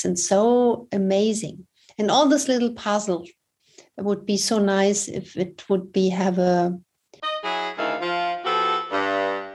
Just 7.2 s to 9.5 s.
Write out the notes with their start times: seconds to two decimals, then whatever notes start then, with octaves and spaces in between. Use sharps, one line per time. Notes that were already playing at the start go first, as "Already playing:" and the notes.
7.23 D#5
7.43 F#3 E4 G#4
7.78 D2 D#3 E4 G#4 F5
8.00 F3 F4
8.45 F3 B3 F#4 G4 A4
8.91 G2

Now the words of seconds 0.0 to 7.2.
And so amazing. And all this little puzzle would be so nice if it would be have a